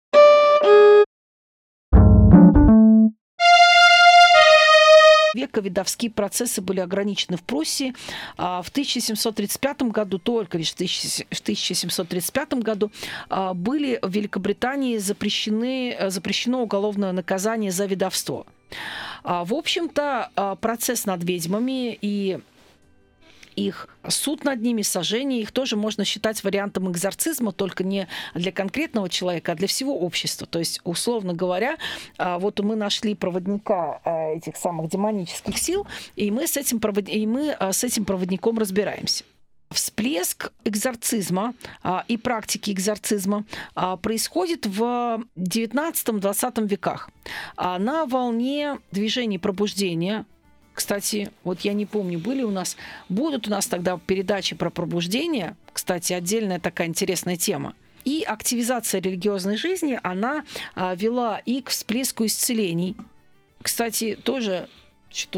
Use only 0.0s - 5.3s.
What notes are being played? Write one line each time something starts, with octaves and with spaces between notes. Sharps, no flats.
D5
G#4
B1 F2 G#2
F3 F#3 G#3 D4
D#1 G#1 D4
A3
F5
D#5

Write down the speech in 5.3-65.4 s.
века видовские процессы были ограничены в Пруссии. А в 1735 году, только лишь в 1735 году, а, были в Великобритании запрещены, запрещено уголовное наказание за видовство. А, в общем-то, процесс над ведьмами и их суд над ними, сожжение их тоже можно считать вариантом экзорцизма, только не для конкретного человека, а для всего общества. То есть, условно говоря, а, вот мы нашли проводника а, этих самых демонических сил, и мы с этим, провод... и мы а, с этим проводником разбираемся. Всплеск экзорцизма а, и практики экзорцизма а, происходит в 19-20 веках. А, на волне движений пробуждения кстати, вот я не помню, были у нас, будут у нас тогда передачи про пробуждение, кстати, отдельная такая интересная тема. И активизация религиозной жизни, она а, вела и к всплеску исцелений. Кстати, тоже что-то